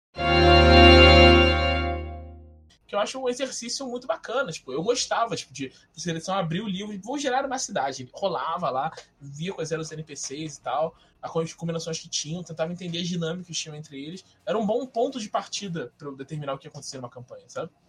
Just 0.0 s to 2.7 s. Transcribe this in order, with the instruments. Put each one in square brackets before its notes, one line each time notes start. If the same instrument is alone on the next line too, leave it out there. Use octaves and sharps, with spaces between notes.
[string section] D#2 C4 F4 C#5 F5 F6